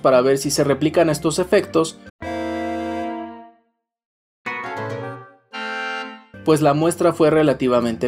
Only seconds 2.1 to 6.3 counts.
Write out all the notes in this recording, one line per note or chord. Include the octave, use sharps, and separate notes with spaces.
F2 A#3 E4 C5 F5
B3 F#4 A#4 B4
C#4 F#4 G#4 A4 F5
A2 C#3 A3 B4 C5
B2 B3 A#4
G4
A3 C4 G5 F6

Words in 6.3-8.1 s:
pues la muestra fue relativamente